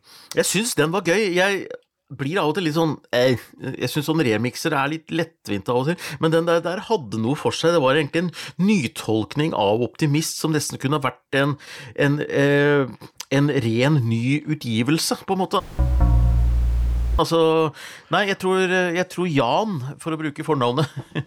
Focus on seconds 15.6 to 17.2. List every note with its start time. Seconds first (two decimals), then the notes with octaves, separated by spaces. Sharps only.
15.79 B1
16.00 A#1